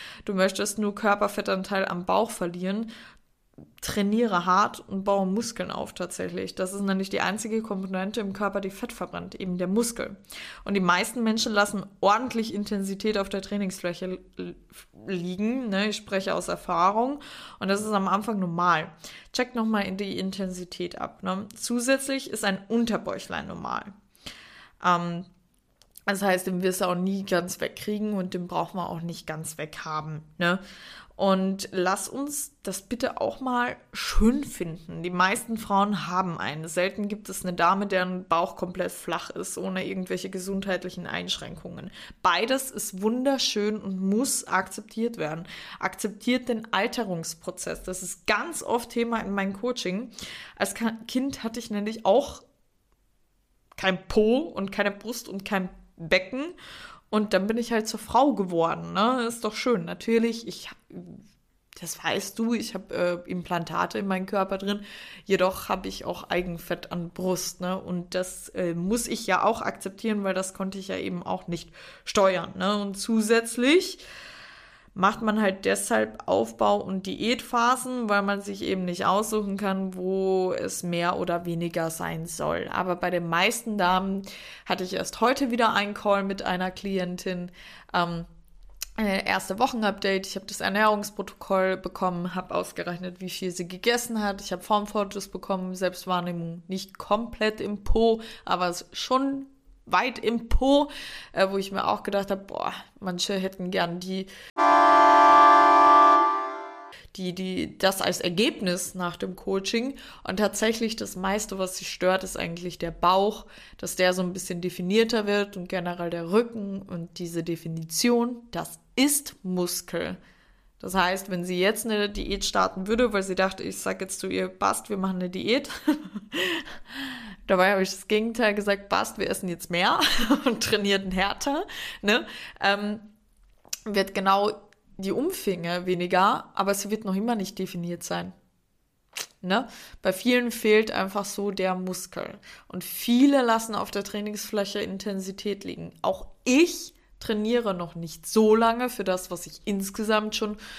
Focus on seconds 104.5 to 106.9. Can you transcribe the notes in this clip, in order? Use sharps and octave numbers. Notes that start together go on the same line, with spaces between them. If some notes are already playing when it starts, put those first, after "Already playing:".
D4 E4 F4 G4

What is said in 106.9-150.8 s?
die, die, das als Ergebnis nach dem Coaching. Und tatsächlich das meiste, was sich stört, ist eigentlich der Bauch, dass der so ein bisschen definierter wird und generell der Rücken und diese Definition, das ist Muskel. Das heißt, wenn sie jetzt eine Diät starten würde, weil sie dachte, ich sag jetzt zu ihr, passt, wir machen eine Diät. Dabei habe ich das Gegenteil gesagt, passt, wir essen jetzt mehr und trainieren härter. Ne? Ähm, wird genau die Umfänge weniger, aber sie wird noch immer nicht definiert sein. Ne? Bei vielen fehlt einfach so der Muskel. Und viele lassen auf der Trainingsfläche Intensität liegen. Auch ich trainiere noch nicht so lange für das, was ich insgesamt schon